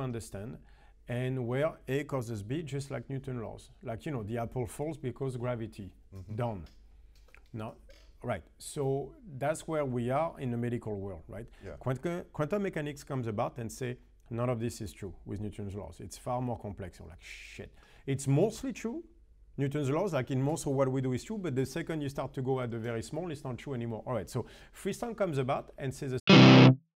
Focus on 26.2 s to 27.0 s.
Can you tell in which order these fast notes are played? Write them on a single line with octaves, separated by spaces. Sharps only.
G3 E3 C3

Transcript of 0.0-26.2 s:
understand and where A causes B just like Newton laws. Like you know, the apple falls because gravity. Mm-hmm. Done. No. Right. So that's where we are in the medical world, right? Yeah. Quantum, quantum mechanics comes about and say none of this is true with Newton's laws. It's far more complex. You're like shit. It's mostly true. Newton's laws, like in most of what we do, is true. But the second you start to go at the very small, it's not true anymore. All right. So Friston comes about and says the